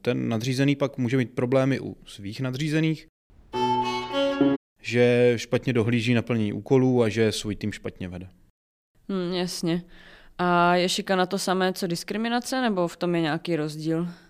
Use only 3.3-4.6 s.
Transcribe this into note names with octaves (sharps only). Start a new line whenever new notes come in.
B2 A4
F#4
C#4
C#3